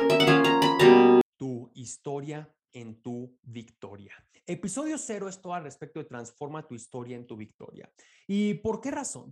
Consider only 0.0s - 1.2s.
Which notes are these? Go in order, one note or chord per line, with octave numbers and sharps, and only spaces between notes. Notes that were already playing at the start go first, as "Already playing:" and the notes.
Already playing: A#3 C#4 A#4
E5
F#5
F3 A#3 C#4 F4 F5
A#5
B5
B2 G3 A#3 A#5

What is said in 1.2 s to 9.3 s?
tu historia en tu victoria. Episodio cero es todo al respecto de transforma tu historia en tu victoria. ¿Y por qué razón?